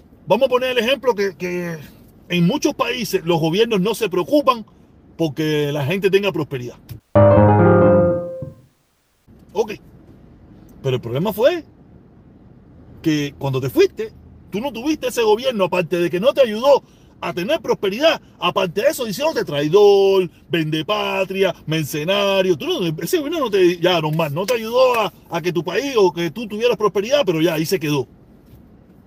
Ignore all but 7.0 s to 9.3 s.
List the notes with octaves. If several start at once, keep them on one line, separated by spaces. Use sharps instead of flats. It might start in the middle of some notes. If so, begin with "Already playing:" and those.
G#2 D5
C5
G#2
G#4
F3
G4
G2 C5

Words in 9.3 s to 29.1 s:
Ok. Pero el problema fue que cuando te fuiste, tú no tuviste ese gobierno, aparte de que no te ayudó a tener prosperidad, aparte de eso, de traidor, vende patria, mercenario. Tú ese gobierno no te, ya, normal, no te ayudó a que tu país o que tú tuvieras prosperidad, pero ya ahí se quedó